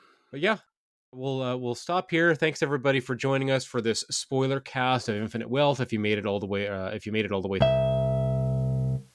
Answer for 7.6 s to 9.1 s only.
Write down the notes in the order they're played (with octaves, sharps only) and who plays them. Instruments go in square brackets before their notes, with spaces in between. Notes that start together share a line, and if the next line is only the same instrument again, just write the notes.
[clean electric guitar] C2 E5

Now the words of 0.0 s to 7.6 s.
But yeah, we'll uh, we'll stop here. Thanks everybody for joining us for this spoiler cast of Infinite Wealth. If you made it all the way, uh, if you made it all the way